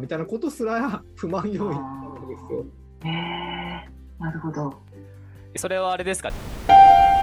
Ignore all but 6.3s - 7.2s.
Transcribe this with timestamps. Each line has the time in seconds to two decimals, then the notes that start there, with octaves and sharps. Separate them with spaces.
6.69 F5 G5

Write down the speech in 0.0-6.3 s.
みたいなことすら 不満要因になるわけですよ。へえ。なるほど。それはあれですか？